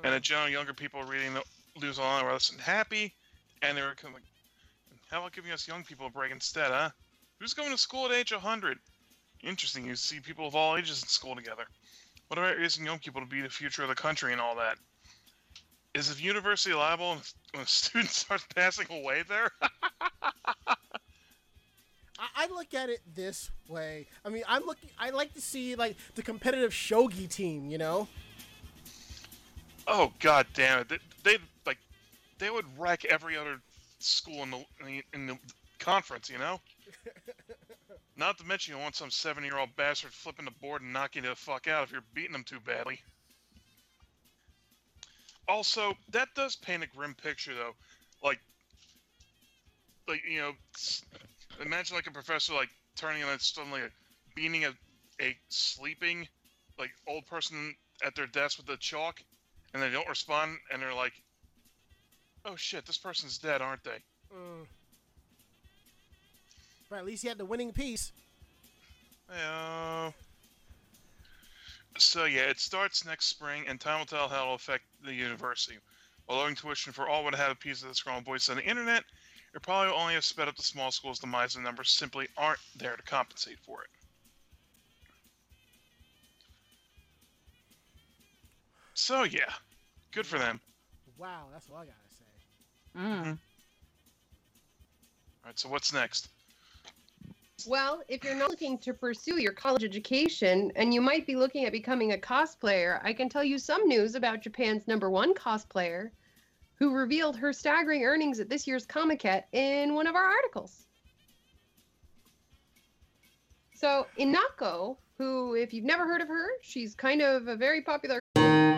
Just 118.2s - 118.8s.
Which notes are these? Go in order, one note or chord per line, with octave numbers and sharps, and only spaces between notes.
D#3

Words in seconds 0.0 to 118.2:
And in general, younger people reading the news online were less than happy, and they were kind of like, "How about giving us young people a break instead, huh? Who's going to school at age 100? Interesting. You see people of all ages in school together. What about raising young people to be the future of the country and all that? Is the university liable when- when a student starts passing away there? I, I look at it this way. I mean, I'm looking. I like to see like the competitive shogi team. You know. oh god damn it! They, they like they would wreck every other school in the in the, conference. You know. Not to mention you want some seven-year-old bastard flipping the board and knocking you the fuck out if you're beating them too badly. Also, that does paint a grim picture, though. like, like you know, imagine like a professor like turning and then suddenly beating a a sleeping like old person at their desk with the chalk, and they don't respond, and they're like, "Oh shit, this person's dead, aren't they?" Mm. But at least he had the winning piece. Uh, so yeah, it starts next spring, and time will tell how it'll affect the university. While lowering tuition for all would have a piece of the scrolling voice on the internet, it probably only have sped up the small schools' demise, and numbers simply aren't there to compensate for it. So yeah, good for them. Wow, that's what I gotta say. Mm. All right, so what's next? Well, if you're not looking to pursue your college education and you might be looking at becoming a cosplayer, I can tell you some news about Japan's number one cosplayer who revealed her staggering earnings at this year's Comiket in one of our articles. So, Inako, who, if you've never heard of her, she's kind of a very popular